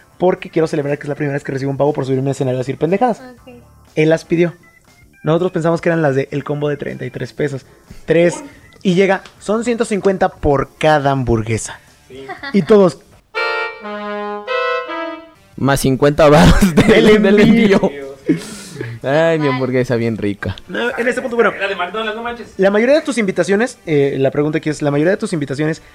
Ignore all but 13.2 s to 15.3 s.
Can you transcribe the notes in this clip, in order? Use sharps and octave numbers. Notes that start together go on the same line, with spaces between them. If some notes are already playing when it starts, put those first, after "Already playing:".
F4 A4 A#4 C5 D5
G#3
B4 C5 E5
D#4 E4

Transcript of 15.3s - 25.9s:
Más 50 baros del, Del del envío. envío. Ay, mi hamburguesa bien rica. no, en este punto, bueno, Era de McDonald's, no manches. la mayoría de tus invitaciones, eh, la pregunta aquí es, ¿la mayoría de tus invitaciones